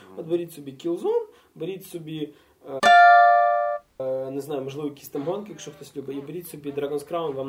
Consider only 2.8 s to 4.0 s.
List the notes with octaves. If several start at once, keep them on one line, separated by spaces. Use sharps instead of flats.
D5 F5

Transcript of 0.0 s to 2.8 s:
от беріть собі Killzone, беріть собі Е,